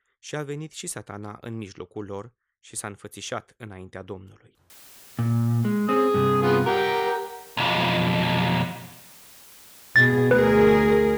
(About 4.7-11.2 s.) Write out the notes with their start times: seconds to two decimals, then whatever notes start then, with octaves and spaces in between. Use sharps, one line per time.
5.19 A#2
5.65 G#3
5.89 C4 C#4 G#4 D#6
6.14 G2 C3
6.42 B3 F4 G#4
6.66 G4 A#4 F#5 A#5
7.57 B1 F2
9.96 B2 G#4 A6
10.31 D2 G#4 A#4 B4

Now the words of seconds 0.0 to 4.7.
și a venit și satana în mijlocul lor și s-a înfățișat înaintea Domnului.